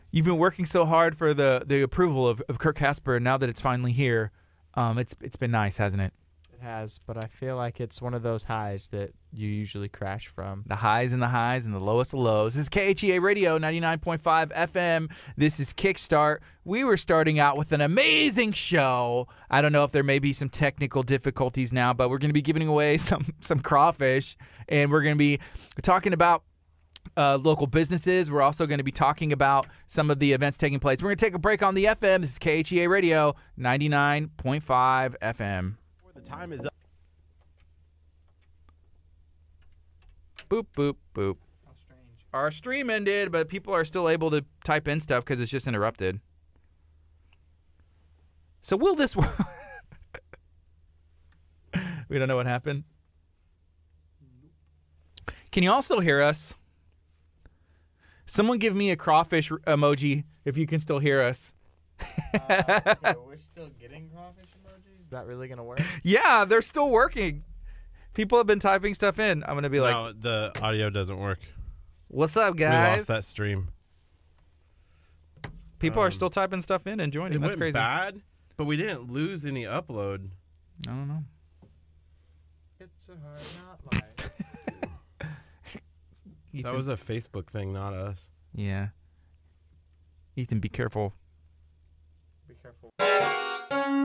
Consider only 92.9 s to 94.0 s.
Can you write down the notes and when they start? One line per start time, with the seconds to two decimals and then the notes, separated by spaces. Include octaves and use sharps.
92.99 G3 G#3 B3
93.20 A#3 F#4
93.71 C#4